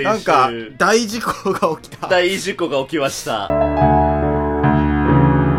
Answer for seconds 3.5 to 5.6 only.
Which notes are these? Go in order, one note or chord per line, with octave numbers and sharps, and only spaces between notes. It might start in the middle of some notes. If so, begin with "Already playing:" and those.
Already playing: D2 D3 D5 E5
E5
G#5
D2 F#5
D3
D2
C#3 E3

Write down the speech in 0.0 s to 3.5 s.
なんか、大事故が起きた。大事故が起きました。